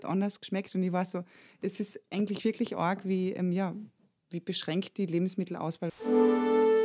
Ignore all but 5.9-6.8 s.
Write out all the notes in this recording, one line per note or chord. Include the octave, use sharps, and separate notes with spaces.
G#3 B3 D4 A4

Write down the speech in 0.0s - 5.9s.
hat anders geschmeckt und ich war so, es ist eigentlich wirklich arg, wie, ähm, ja, wie beschränkt die Lebensmittelauswahl